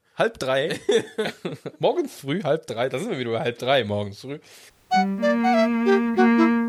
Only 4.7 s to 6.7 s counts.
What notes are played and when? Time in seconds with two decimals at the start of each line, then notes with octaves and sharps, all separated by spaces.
4.91 G3 F#5
5.22 A#3 D5
5.44 F#5
5.54 E5
5.86 G4
6.17 A#3 F#4
6.38 E4